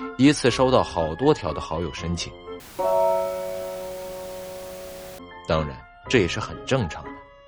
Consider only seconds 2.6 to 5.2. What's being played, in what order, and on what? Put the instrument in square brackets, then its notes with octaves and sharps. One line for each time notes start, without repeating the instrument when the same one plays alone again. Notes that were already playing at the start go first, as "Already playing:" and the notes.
[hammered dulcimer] F#3 E5